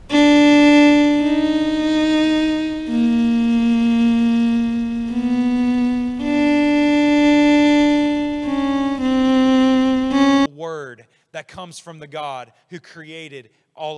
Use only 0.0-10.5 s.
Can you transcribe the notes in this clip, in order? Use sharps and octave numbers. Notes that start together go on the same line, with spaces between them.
D4
D#4
A#3
B3
D4
C#4
C4
C#4